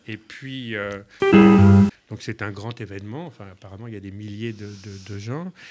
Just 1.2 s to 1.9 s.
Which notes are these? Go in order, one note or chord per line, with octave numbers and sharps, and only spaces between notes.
G4
G3 E4 G#4
G2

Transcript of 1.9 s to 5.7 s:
donc c'est un grand événement, enfin apparemment il y a des milliers de, gens.